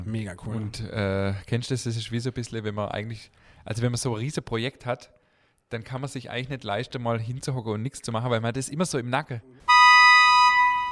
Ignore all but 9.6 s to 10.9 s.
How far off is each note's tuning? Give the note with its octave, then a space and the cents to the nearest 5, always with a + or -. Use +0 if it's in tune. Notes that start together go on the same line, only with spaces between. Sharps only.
B5 +0 D#6 +0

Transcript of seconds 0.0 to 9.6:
Mega cool. Und äh, kennst du das? Das ist wie so ein bisschen, wenn man eigentlich, also wenn man so ein riesen Projekt hat, dann kann man sich eigentlich nicht leisten, mal hinzuhocken und nichts zu machen, weil man hat das immer so im Nacken.